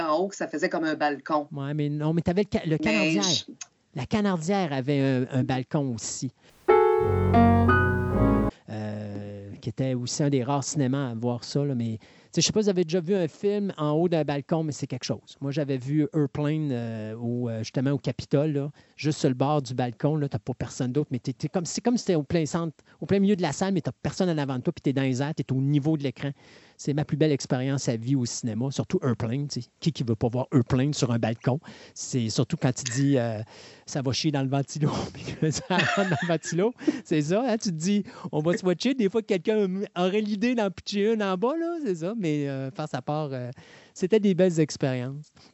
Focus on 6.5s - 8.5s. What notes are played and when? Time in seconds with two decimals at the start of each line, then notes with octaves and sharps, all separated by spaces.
6.68 F#4 G#4 A4
7.00 F#1
7.34 A#3
7.68 B2 D#6 F#6
8.10 A1 G#3 C#4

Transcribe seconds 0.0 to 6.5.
en haut, que ça faisait comme un balcon. Ouais, mais non, mais tu avais le, le Canadien. La Canardière avait un, un balcon aussi,